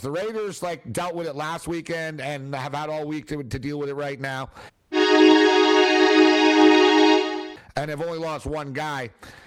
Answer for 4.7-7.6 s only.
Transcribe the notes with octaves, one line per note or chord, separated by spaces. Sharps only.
D#4 F#4 G#4 G#5 A#5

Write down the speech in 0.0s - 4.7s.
The Raiders like dealt with it last weekend and have had all week to, to deal with it right now,